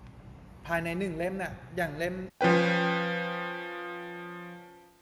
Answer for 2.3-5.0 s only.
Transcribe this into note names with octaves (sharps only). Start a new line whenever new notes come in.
F3 C#4 B4 G5